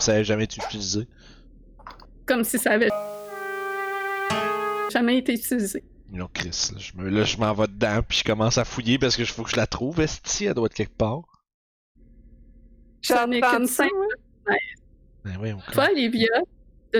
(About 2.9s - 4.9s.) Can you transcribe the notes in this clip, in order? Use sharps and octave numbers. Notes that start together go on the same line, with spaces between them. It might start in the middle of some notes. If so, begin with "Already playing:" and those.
Already playing: G#3
G4
A3 G#4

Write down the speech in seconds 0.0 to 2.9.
ça avait jamais été utilisé? Comme si ça avait